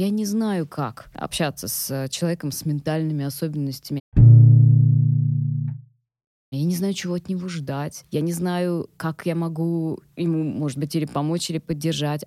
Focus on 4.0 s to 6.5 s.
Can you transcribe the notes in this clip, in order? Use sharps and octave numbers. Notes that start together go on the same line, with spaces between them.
A#2 D3